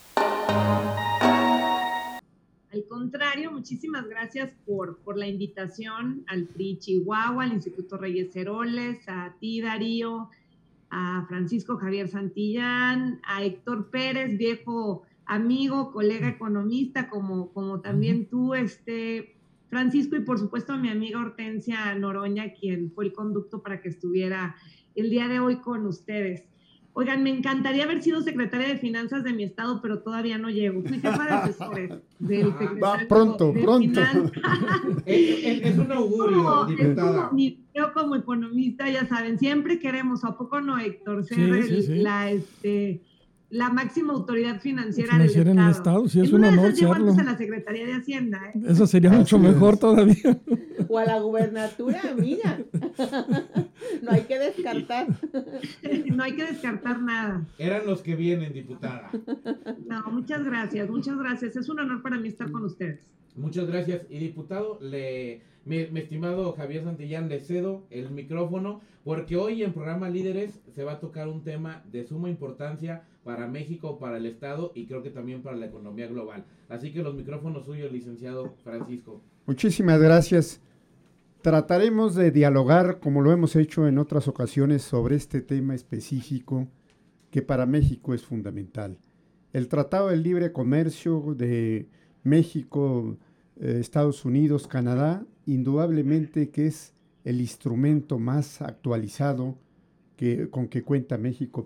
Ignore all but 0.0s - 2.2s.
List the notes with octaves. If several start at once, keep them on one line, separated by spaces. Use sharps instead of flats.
G#3 D4 C6
G#2 D#4 D5
G#5 A#5
B3 E4 C#5 F#5